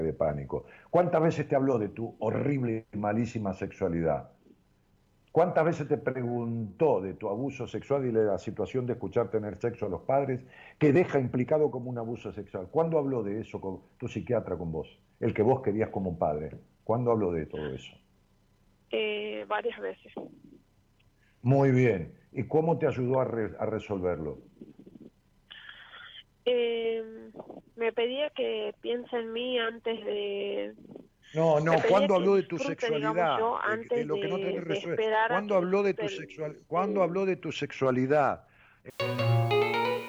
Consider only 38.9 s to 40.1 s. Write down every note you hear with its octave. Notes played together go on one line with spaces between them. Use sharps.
B2 C#5
A#2 C#5
G#4
A4
A#4
B4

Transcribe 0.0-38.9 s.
de pánico. ¿Cuántas veces te habló de tu horrible y malísima sexualidad? ¿Cuántas veces te preguntó de tu abuso sexual y de la situación de escuchar tener sexo a los padres que deja implicado como un abuso sexual? ¿Cuándo habló de eso con tu psiquiatra con vos? El que vos querías como un padre. ¿Cuándo habló de todo eso? Eh, varias veces. Muy bien. ¿Y cómo te ayudó a, a resolverlo? Eh, me pedía que piense en mí antes de... No, no, ¿cuándo habló de tu sexualidad? de, lo que no ¿Cuándo habló de tu sexual, ¿Cuándo habló de tu sexualidad?